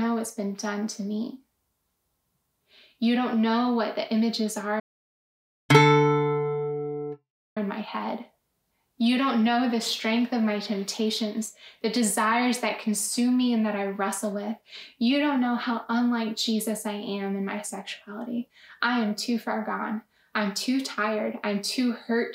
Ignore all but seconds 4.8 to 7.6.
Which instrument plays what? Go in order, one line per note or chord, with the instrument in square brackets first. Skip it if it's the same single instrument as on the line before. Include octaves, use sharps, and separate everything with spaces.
[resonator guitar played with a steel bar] D3 A4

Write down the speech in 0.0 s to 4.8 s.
know what's been done to me. You don't know what the images are